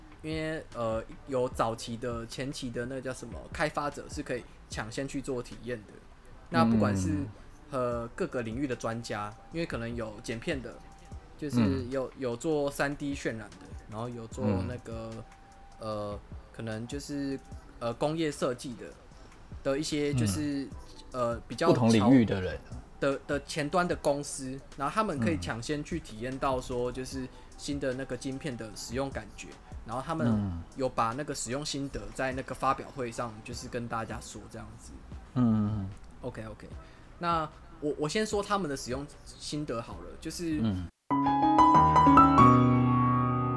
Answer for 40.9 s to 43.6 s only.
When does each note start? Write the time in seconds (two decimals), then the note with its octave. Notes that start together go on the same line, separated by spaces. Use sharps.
41.10 C#3 B5
41.26 G#5
41.42 D#4 G#5
41.58 B5
41.74 D#2 B5
41.96 B5
42.06 C#4
42.17 E6
42.38 B2 C#6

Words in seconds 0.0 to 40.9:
因为呃，有早期的、前期的那个叫什么开发者是可以抢先去做体验的。那不管是呃各个领域的专家，因为可能有剪片的，就是有有做三 D 渲染的，然后有做那个 呃，可能就是呃工业设计的的一些，就是呃比较不同领域的人的的前端的公司，然后他们可以抢先去体验到说，就是新的那个晶片的使用感觉。然后他们有把那个使用心得在那个发表会上，就是跟大家说这样子。嗯，OK OK。那我我先说他们的使用心得好了，就是